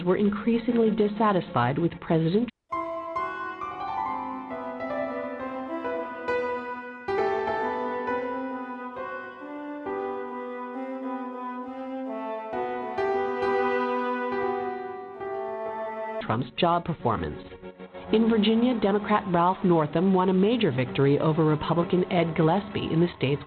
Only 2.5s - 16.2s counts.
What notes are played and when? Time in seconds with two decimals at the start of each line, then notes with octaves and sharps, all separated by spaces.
2.72 E4 C6
3.16 F#4 C6
3.61 D6
3.71 F#5
3.80 G5
3.88 A5
3.97 B5
4.05 C4 C6
4.50 B3 E5
4.80 C4 E5
4.90 D5
4.99 E5
5.10 B3
5.40 C4 C5
5.69 E4
5.84 B4
5.99 B3
6.28 B4
7.08 G4
7.18 A3 A4
7.47 A4
7.62 B3
8.07 C4 B4
8.51 B3
8.96 F#4 C5
9.41 D4
9.85 B3 G4
10.30 B3
10.75 C4
11.04 B3
11.34 B3
11.64 C4
12.08 A3
12.53 B3 F#4
12.83 A3
12.98 G4
13.13 B3
13.42 G4
14.32 G4
14.41 F#4
14.60 F#4
15.20 A3 G4
15.66 A4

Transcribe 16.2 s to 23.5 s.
Trump's job performance. In Virginia, Democrat Ralph Northam won a major victory over Republican Ed Gillespie in the state's